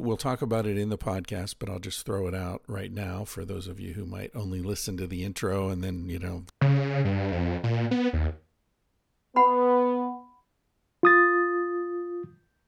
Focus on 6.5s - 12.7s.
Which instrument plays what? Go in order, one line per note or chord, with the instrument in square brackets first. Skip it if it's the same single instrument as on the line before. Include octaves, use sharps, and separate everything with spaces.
[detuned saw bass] C#3
G2
F2
A#2
B3
D#2
[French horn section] B3 [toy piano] F#5 B5
[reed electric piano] F4 D#6 A6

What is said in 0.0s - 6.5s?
we'll talk about it in the podcast, but I'll just throw it out right now for those of you who might only listen to the intro and then, you know,